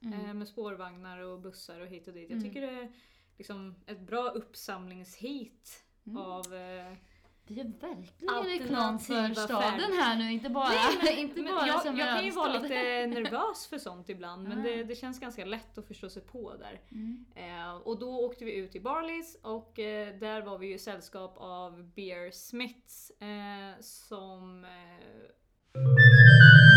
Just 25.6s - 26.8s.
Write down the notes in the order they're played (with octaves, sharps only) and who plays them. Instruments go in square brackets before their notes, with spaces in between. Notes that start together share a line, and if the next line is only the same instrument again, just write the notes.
[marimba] C3
A#2
[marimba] B2 [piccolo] A6
[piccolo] G#6
[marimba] D#3
[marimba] D3 [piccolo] G6
[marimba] D3 [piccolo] F#6
[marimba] G#3 [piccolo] G6